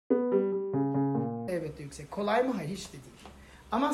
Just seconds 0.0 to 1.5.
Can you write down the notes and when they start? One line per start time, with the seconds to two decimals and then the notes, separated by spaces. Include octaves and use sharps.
0.10 B3
0.32 G3
0.52 G3
0.73 C#3
0.94 C#3
1.15 A#2